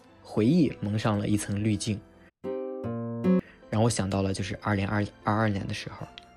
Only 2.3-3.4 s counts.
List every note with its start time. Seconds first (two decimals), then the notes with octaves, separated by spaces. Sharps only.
2.44 C4 D#4 G4
2.84 A#2
3.24 F#3 C4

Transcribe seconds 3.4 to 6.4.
让我想到了就是二零二二二年的时候，